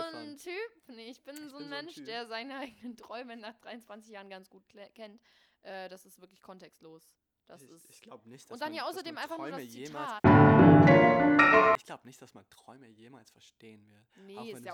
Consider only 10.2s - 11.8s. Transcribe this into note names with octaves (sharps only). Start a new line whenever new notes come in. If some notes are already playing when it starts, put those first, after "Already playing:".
G1 A2 D3 A5 B5
G2 D3 E3
A#3 F4 C#5 B6
D4
D6 E6 F6 A#6 D7 D#7
A4 E5 C6 C#6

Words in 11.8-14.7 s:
Ich glaube nicht, dass man Träume jemals verstehen wird. Nee, ist ja